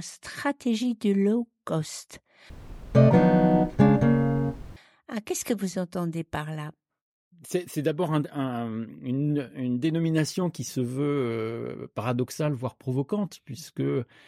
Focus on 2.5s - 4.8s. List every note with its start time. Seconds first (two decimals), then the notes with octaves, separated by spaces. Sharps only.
2.95 C3 A3 D5 D#5
3.11 D#3 F3 F#3 B3 D4 D#4
3.79 C#3 G#3 D4 F5
4.01 C#3 A#3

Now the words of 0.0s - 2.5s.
stratégie du low cost.